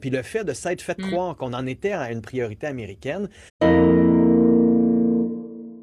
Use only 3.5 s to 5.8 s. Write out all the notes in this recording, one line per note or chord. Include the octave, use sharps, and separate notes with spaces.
F2 D3 A#3 E4 A#4 D#5